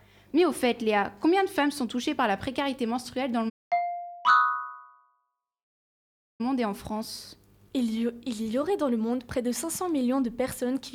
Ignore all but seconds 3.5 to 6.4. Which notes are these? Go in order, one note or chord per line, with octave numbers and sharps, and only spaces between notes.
F5
B5 C#6 D#6 E6 F#6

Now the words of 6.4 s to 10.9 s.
monde et en France? Il y, il y aurait dans le monde près de 500 millions de personnes qui